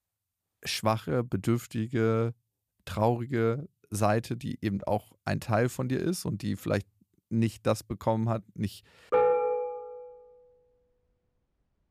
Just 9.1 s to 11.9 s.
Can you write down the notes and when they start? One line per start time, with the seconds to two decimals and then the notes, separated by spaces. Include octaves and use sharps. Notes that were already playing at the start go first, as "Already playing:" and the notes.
9.12 A4 B4 G#5